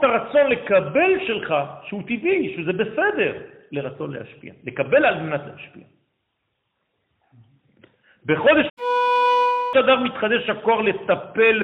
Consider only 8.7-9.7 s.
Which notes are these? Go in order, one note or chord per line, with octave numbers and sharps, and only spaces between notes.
B4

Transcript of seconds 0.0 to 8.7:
את הרצון לקבל שלך, שהוא טבעי, שזה בסדר, לרצון להשפיע. לקבל על מנת להשפיע. בחודש